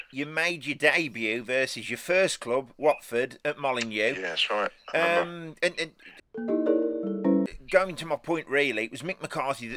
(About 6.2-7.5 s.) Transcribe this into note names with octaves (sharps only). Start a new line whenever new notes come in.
A#3 A4
D#4 E4 G4 D#5
E4 G#4 A#4 C#5 D5
A#4
G3 A4
G3 C#4 E4 B4 C5